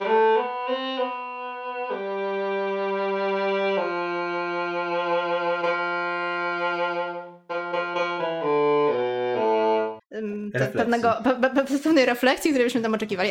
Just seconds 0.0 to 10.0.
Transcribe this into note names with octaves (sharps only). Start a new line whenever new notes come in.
G3
A3
B3
C4
B3
G3
F3
F3
F3
F3
F3
E3
D3
B2
A2